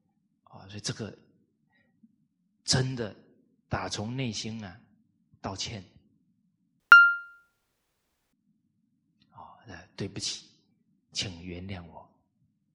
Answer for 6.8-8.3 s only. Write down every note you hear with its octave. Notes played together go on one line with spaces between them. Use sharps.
F6